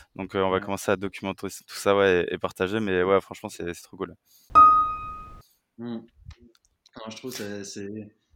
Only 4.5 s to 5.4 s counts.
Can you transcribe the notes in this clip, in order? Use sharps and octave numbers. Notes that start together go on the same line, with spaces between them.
D#6